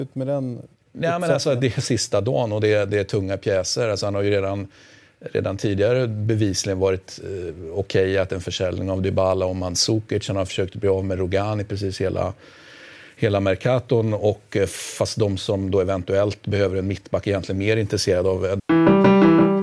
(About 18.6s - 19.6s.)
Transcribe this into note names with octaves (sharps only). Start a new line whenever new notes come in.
E3
G3
G3
E3
G3